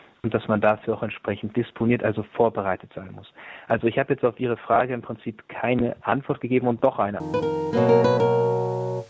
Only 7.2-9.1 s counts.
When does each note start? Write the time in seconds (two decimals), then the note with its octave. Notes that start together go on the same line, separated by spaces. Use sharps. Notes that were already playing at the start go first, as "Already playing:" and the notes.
Already playing: F2 D#3
7.34 B4
7.42 A#4
7.73 B2 F#3 A#3 B4
7.89 A#4
8.04 B4
8.20 A#4